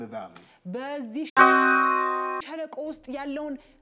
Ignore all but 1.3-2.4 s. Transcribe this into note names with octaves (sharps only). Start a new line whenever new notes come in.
C4 F#4 D#5